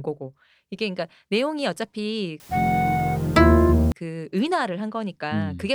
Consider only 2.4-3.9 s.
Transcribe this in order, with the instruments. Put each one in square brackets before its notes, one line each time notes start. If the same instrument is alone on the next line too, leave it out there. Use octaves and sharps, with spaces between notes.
[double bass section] F1 D#3 F3 [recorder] F#5
[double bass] D#2 [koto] E4 [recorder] F4